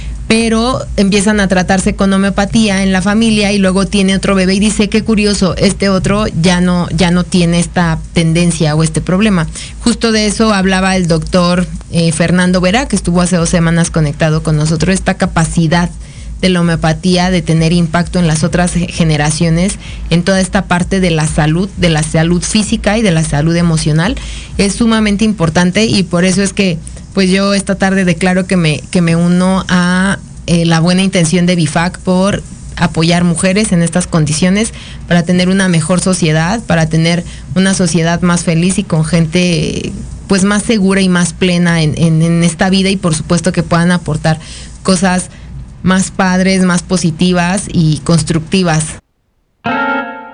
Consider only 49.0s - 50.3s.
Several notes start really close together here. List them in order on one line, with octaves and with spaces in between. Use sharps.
A#3 C4 A4 C#4 A#4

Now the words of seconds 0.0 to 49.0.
pero empiezan a tratarse con homeopatía en la familia y luego tiene otro bebé y dice qué curioso, este otro ya no, ya no tiene esta tendencia o este problema. Justo de eso hablaba el doctor eh, Fernando Vera, que estuvo hace dos semanas conectado con nosotros, esta capacidad de la homeopatía de tener impacto en las otras generaciones, en toda esta parte de la salud, de la salud física y de la salud emocional, es sumamente importante y por eso es que pues yo esta tarde declaro que me, que me uno a eh, la buena intención de BIFAC por apoyar mujeres en estas condiciones para tener una mejor sociedad, para tener una sociedad más feliz y con gente pues más segura y más plena en, en esta vida y por supuesto que puedan aportar cosas más padres, más positivas y constructivas